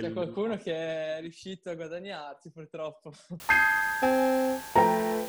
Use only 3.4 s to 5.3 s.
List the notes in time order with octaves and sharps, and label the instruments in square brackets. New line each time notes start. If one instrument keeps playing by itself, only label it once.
[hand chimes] A5 G6 G#6 [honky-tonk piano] D#6 C7 D#7
[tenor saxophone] C4 [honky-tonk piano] G#5
[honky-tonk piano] F3 B4 G5 [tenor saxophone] A3 [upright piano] A#5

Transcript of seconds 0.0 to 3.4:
C'è qualcuno che è riuscito a guadagnarsi, purtroppo.